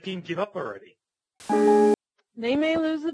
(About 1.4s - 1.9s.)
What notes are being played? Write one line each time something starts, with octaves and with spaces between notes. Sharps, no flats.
A3 D4 G#4 G#5
G#5